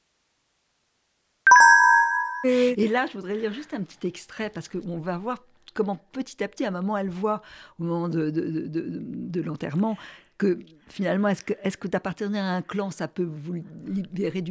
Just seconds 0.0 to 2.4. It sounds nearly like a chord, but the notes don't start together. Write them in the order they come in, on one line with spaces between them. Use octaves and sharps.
G6 B5 G#6 A#5